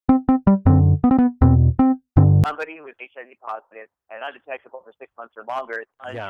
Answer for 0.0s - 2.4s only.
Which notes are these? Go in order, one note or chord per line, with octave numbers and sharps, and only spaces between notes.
C4
C4
G3
F#2 D3 C4
B3
C4
B3
E2 B2 C4
C4
G2 D3 C4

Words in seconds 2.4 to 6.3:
Somebody who is HIV positive and undetectable for six months or longer is Yeah.